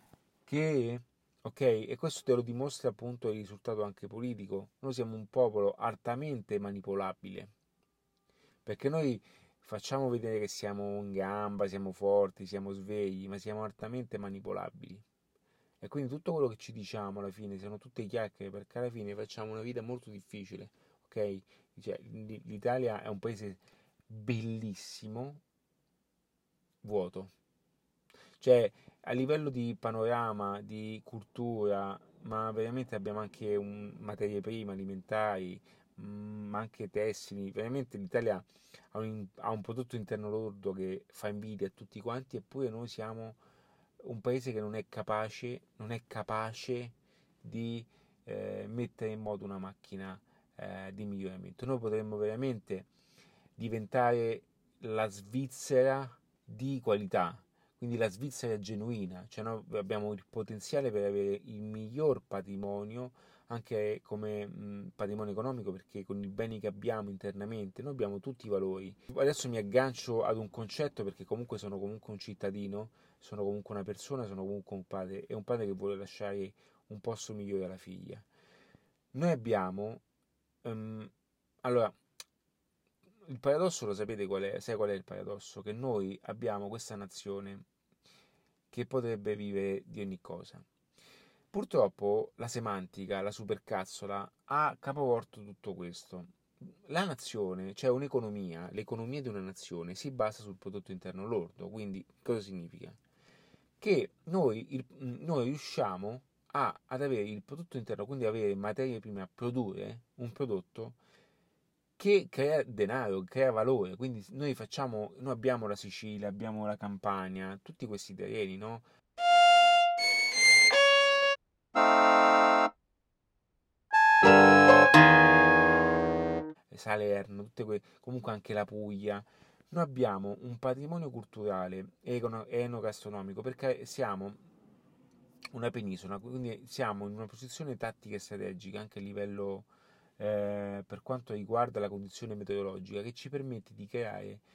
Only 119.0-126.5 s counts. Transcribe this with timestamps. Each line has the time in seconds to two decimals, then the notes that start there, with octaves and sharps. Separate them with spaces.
119.21 F5
120.00 C#7
120.35 C7
120.75 C#5
121.76 A3 C4 D#4 F5 E6
123.93 G#5 A5
124.23 G2 D3 G3 A#4 E6 E7
124.68 C5 C#5 C6
124.94 E2 D#3 F5 C6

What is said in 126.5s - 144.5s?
Salerno, que- comunque anche la Puglia. Noi abbiamo un patrimonio culturale e enogastronomico perché siamo una penisola, quindi siamo in una posizione tattica e strategica anche a livello eh, per quanto riguarda la condizione meteorologica che ci permette di creare